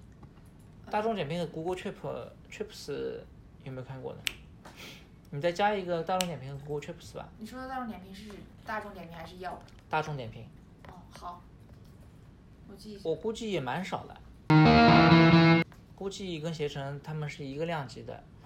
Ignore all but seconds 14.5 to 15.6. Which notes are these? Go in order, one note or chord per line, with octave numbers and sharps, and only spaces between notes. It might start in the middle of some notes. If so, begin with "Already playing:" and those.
Already playing: D#3
A#3
E3
E3
E3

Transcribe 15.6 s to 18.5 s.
估计跟携程他们是一个量级的，